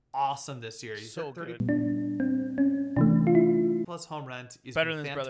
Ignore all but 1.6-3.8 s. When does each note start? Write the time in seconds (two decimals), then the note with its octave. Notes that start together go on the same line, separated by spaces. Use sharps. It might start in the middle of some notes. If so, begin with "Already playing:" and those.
Already playing: A#2 G3 B3
1.69 D4
2.20 C4
2.58 C#4
2.96 C3 E3 A3 D4
3.27 F4
3.35 E4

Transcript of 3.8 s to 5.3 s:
plus home runs. He's Better than his brother.